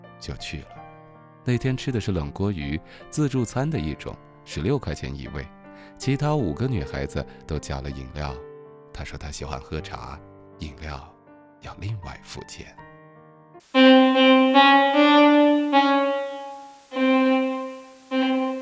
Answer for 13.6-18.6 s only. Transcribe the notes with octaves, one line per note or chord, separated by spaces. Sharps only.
C4
C4
C#4
D4
C#4
C4
C4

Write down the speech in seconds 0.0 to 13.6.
就去了。那天吃的是冷锅鱼，自助餐的一种，十六块钱一位。其他五个女孩子都叫了饮料。她说她喜欢喝茶，饮料要另外付钱。